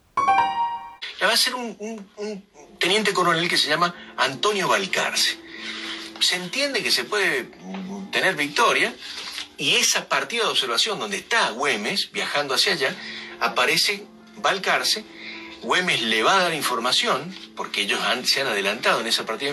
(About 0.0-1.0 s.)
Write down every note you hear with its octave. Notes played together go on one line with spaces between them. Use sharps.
C#6
G5
A#5